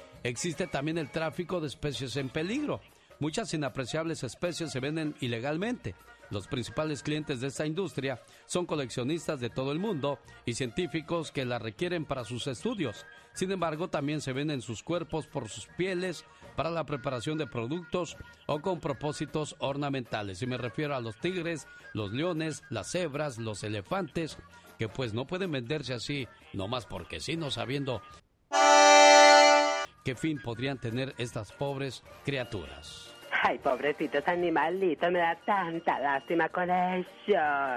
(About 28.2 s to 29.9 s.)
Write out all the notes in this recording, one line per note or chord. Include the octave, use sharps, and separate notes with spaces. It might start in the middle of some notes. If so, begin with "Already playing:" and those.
D4 E4 G4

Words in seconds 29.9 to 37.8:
qué fin podrían tener estas pobres criaturas. Ay, pobrecitos animalitos, me da tanta lástima con ellos.